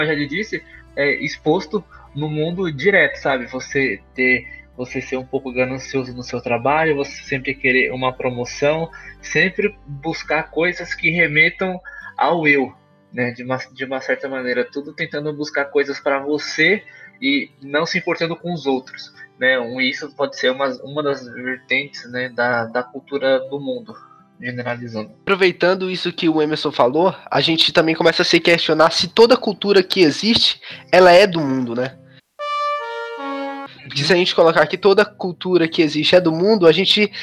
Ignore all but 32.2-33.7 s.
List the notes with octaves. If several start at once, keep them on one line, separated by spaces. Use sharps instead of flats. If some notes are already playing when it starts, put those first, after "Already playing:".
D5
A#4
C#4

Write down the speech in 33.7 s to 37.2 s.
que se a gente colocar que toda cultura que existe é do mundo, a gente